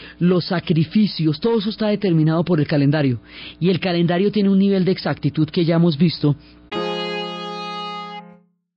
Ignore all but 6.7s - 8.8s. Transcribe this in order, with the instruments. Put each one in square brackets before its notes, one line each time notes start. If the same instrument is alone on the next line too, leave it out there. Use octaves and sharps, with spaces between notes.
[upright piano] F3 G#3 [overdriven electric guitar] G#4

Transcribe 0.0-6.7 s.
los sacrificios. Todo eso está determinado por el calendario. Y el calendario tiene un nivel de exactitud que ya hemos visto